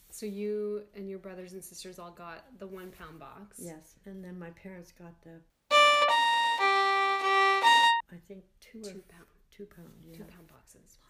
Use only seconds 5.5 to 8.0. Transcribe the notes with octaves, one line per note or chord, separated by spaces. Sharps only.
D5
A#5
G4
G4
A#5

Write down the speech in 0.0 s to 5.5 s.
So you and your brothers and sisters all got the one pound box. Yes, and then my parents got the